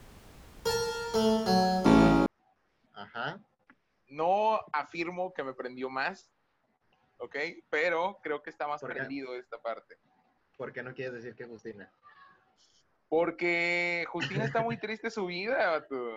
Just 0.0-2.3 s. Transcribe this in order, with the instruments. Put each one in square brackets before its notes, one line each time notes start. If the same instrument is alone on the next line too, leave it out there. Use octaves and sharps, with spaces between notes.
[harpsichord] A#4 A5
A3
F#3
[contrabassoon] A1 [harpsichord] C#3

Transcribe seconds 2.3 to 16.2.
Ajá. No afirmo que me prendió más, ¿ok? Pero creo que está más prendido esta parte. ¿Por qué no quieres decir que Justina? Porque Justina está muy triste su vida.